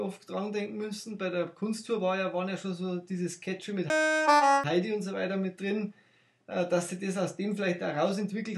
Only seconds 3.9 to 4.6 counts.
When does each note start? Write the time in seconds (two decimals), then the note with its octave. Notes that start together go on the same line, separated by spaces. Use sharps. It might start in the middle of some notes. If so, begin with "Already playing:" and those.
Already playing: D#4
4.27 D4
4.41 C#4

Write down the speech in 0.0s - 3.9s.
ich oft dran denken müssen, bei der Kunsttour war ja, waren ja schon so diese Sketche mit